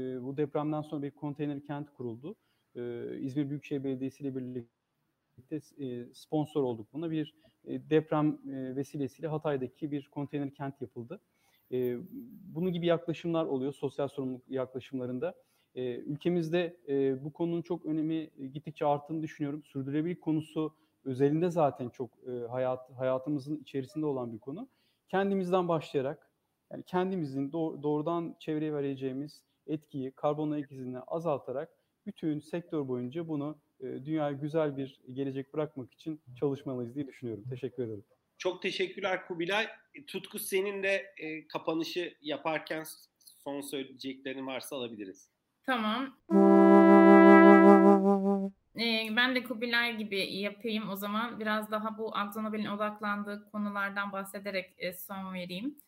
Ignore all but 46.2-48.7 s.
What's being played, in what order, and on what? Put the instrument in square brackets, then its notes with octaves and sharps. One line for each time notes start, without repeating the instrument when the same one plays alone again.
[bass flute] G3 [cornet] E4